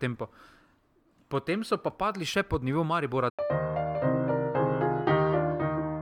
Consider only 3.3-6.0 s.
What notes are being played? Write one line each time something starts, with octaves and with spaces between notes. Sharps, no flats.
D5
D#2 D#3 C5 D#5
D5 F5
D5
C2 C3 D#3 C5 D#5
A#4 D5
C2 C3 D#3 G#4 C5
F4 G#4
D#2 D#3 D#4 G4
D4 F4
D#2 D#3 D#4
D#4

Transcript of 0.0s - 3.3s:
tempo. Potem so pa padli še pod nivo Maribora,